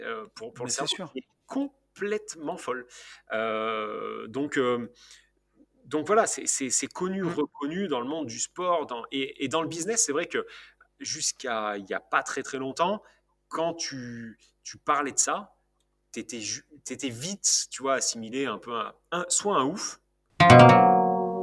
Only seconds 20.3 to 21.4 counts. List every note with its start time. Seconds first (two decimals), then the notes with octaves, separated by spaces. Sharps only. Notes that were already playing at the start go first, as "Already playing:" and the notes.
20.40 F3
20.50 B2
20.59 A#3
20.69 F#3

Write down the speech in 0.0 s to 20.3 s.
pour, pour le cerveau sûr. qui est complètement folle. Donc, donc voilà, c'est- connu, Mhm. reconnu dans le monde du sport dans, et, et dans le business. C'est vrai que jusqu'à il n'y a pas très très longtemps, quand tu, tu parlais de ça, tu étais, vite, tu vois, assimilé un peu à un, soit un ouf,